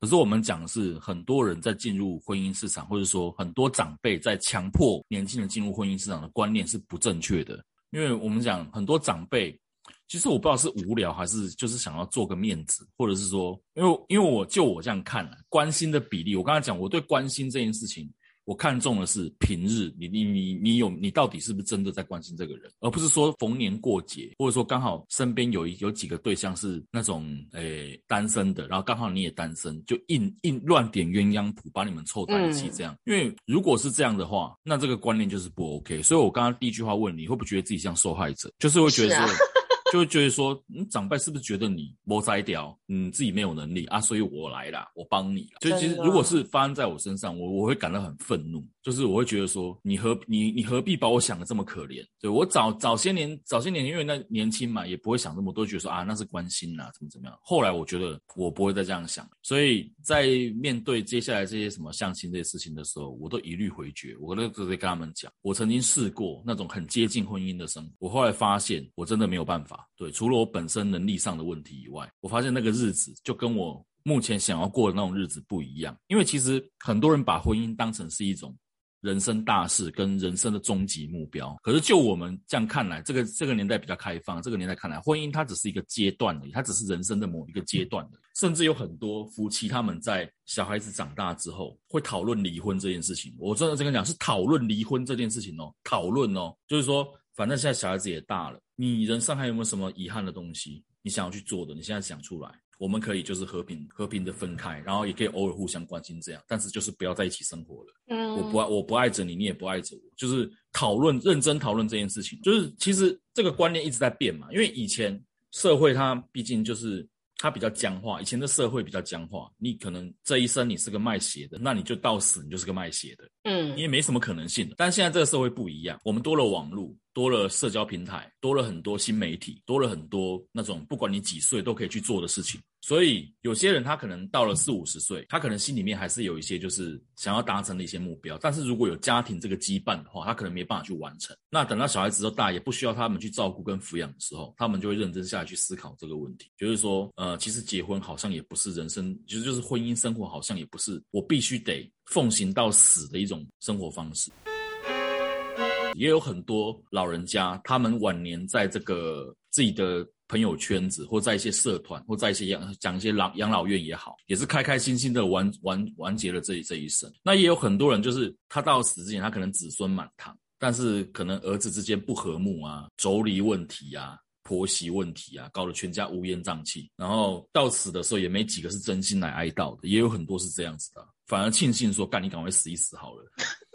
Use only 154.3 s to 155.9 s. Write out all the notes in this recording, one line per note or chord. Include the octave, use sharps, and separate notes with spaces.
A4
C4 G#4 C#5
A#3 C#5 E5 F#5 C6